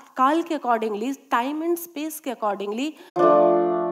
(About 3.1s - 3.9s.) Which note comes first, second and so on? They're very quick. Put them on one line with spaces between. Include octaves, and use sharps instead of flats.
F3 D4 A3